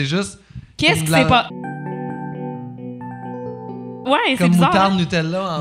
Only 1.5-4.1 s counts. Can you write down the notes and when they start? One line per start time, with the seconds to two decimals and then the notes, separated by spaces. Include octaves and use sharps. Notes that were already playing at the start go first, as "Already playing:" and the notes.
Already playing: D3 F#3 B3 A5
1.64 D3 G5
1.86 F#3 A5
1.92 B3
2.09 D3 G5
2.32 F#3 B3
2.55 B2
2.78 F#3 B3
3.01 B2 A5
3.11 G5
3.22 F#3 B3 G5
3.34 B4
3.46 B2 A4
3.68 F#3 B3 G4